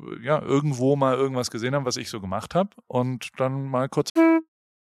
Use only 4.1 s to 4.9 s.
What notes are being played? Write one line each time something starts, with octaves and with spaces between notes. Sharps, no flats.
E4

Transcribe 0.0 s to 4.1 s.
ja irgendwo mal irgendwas gesehen haben, was ich so gemacht habe und dann mal kurz